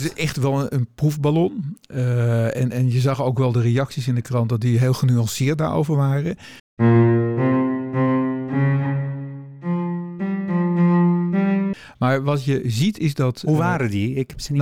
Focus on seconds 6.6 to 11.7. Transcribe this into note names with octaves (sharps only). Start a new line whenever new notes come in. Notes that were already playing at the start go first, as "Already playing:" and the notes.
A#2
C3
C3
C#3
F3
G3
F3
F3
G3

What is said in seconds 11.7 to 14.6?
Maar wat je ziet is dat... Hoe eh, waren die? Ik heb ze niet...